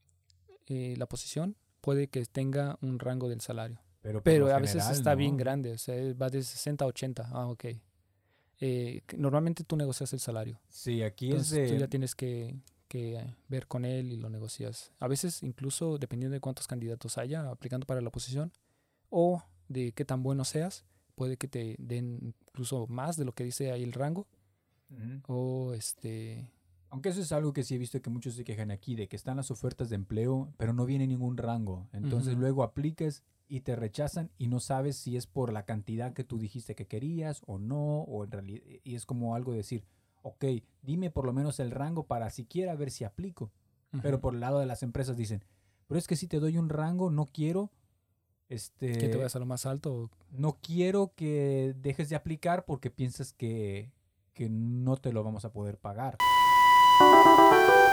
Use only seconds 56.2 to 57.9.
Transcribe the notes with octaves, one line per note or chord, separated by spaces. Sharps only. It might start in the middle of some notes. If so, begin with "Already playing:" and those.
Already playing: B5
D4 F#4
E4 G4
E4 G4
E4 G4
F#4 A4 G5
G4 B4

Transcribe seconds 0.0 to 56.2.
eh, la posición, puede que tenga un rango del salario. pero, Pero a veces está ¿no? bien grande, o sea, va de 60 a 80. Ah, ok. Eh, normalmente tú negocias el salario. Sí, aquí Entonces es tú de... ya tienes que, que, ver con él y lo negocias. A veces incluso dependiendo de cuántos candidatos haya aplicando para la posición o de qué tan bueno seas, puede que te den incluso más de lo que dice ahí el rango O este... Aunque eso es algo que sí he visto que muchos se quejan aquí, de que están las ofertas de empleo, pero no viene ningún rango. Entonces luego aplicas y te rechazan y no sabes si es por la cantidad que tú dijiste que querías o no, o en realidad, y es como algo decir, ok, dime por lo menos el rango para siquiera ver si aplico. Pero por el lado de las empresas dicen, pero es que si te doy un rango, no quiero, este, que te vayas a lo más alto. no quiero que dejes de aplicar porque piensas que, que no te lo vamos a poder pagar.